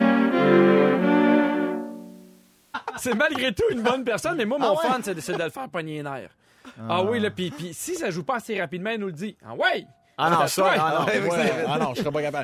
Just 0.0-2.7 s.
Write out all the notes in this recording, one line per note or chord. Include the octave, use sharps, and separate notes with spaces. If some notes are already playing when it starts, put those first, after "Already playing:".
Already playing: G3 A#3 C#4
D3 G3 C4 F4
F#3 A#3 D4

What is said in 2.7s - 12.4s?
c'est malgré tout une bonne personne. Mais moi, mon Ah ouais? fun, c'est de, c'est de le faire pogner les nerfs. Ah, oui, là, puis, puis si ça joue pas assez rapidement, il nous le dit. Ah ouais! Ah non, ça, Ouais. ah non, Ouais, ah non, je serais pas capable.